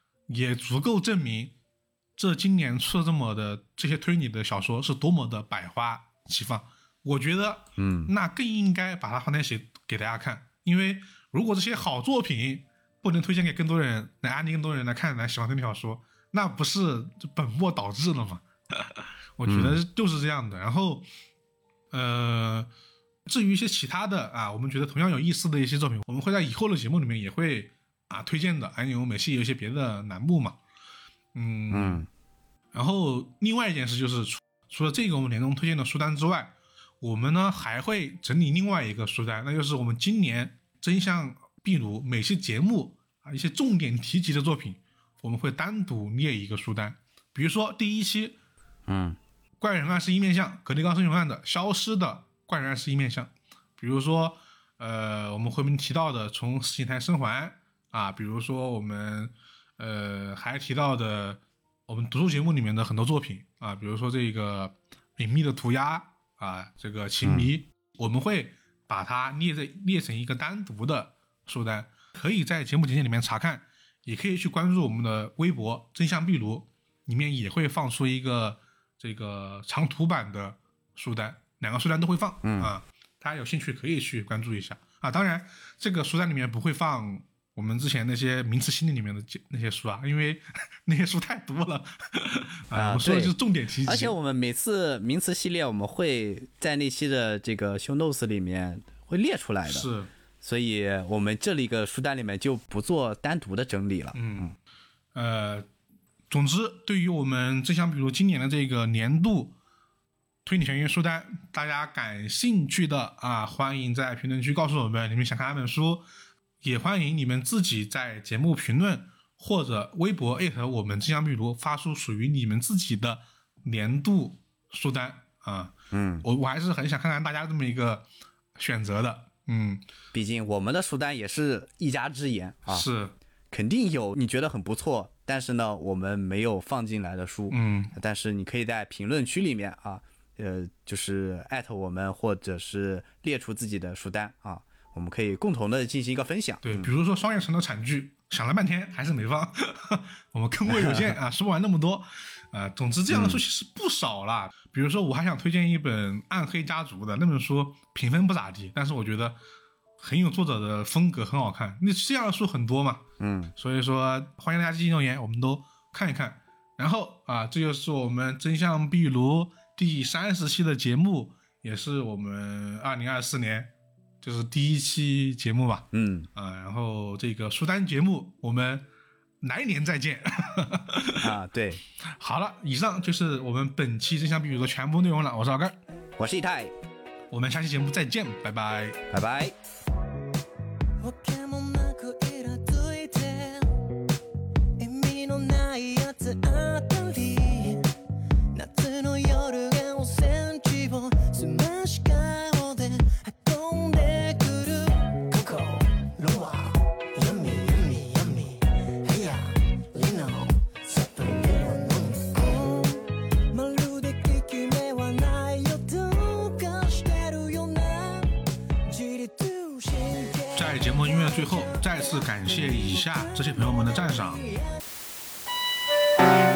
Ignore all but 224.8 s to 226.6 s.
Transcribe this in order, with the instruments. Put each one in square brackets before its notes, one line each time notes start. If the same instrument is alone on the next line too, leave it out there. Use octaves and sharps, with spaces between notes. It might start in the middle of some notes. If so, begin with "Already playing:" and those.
[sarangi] B5
[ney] D5
[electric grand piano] C3 F#3 A5 [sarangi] F3 [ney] D5 [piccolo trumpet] F#5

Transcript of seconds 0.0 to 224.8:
也足够证明这今年出了这么的这些推理的小说是多么的百花齐放。我觉得，嗯，那更应该把它放在一起给大家看，因为如果这些好作品不能推荐给更多人，来安利更多人来看来喜欢推理小说，那不是本末倒置了吗？我觉得就是这样的。然后，呃，至于一些其他的啊，我们觉得同样有意思的一些作品，我们会在以后的节目里面也会啊推荐的。还有美系有一些别的栏目嘛，嗯嗯然后另外一件事就是，除除了这个我们年终推荐的书单之外，我们呢还会整理另外一个书单，那就是我们今年真相壁炉每期节目啊一些重点提及的作品，我们会单独列一个书单。比如说第一期嗯怪人二十一面相，格雷高森永案的消失的怪人二十一面相，比如说呃我们后面提到的从死刑台生还啊，比如说我们呃还提到的我们读书节目里面的很多作品啊，比如说这个隐秘的涂鸦啊，这个情迷，我们会把它列在列成一个单独的书单，可以在节目简介里面查看，也可以去关注我们的微博真相壁炉，里面也会放出一个这个长图版的书单，两个书单都会放、啊，大家有兴趣可以去关注一下啊。当然，这个书单里面不会放我们之前那些名词系列里面的那些书啊，因为那些书太多了啊。啊我说的就是重点提及，而且我们每次名词系列，我们会在那期的这个 show notes 里面会列出来的，是 所以我们这里一个书单里面就不做单独的整理了。嗯，呃，总之，对于我们真相比如今年的这个年度推理悬疑书单，大家感兴趣的啊，欢迎在评论区告诉我们你们想看哪本书，也欢迎你们自己在节目评论或者微博艾特我们真相壁炉，发出属于你们自己的年度书单啊。嗯，我我还是很想看看大家这么一个选择的。嗯，毕竟我们的书单也是一家之言啊，是，肯定有你觉得很不错，但是呢，我们没有放进来的书。嗯，但是你可以在评论区里面啊，呃，就是艾特我们，或者是列出自己的书单啊，我们可以共同的进行一个分享。对，比如说双叶城的惨剧，想了半天还是没放，我们坑位有限啊，说不完那么多。呃，总之这样的书其实不少啦。比如说，我还想推荐一本《暗黑家族》的那本书，评分不咋地，但是我觉得很有作者的风格，很好看。那这样的书很多嘛，嗯，所以说欢迎大家积极留言，我们都看一看。然后啊，这就是我们真相壁炉第三十期的节目，也是我们二零二四年就是第一期节目吧。嗯啊，然后这个书单节目我们来年再见。啊，对，好了，以上就是我们本期真相壁炉的全部内容了。我是老根儿，我是以太，我们下期节目再见，拜拜。拜拜。わけもなくイラついて意味のないやつあたり夏の夜が最后，再次感谢以下这些朋友们的赞赏。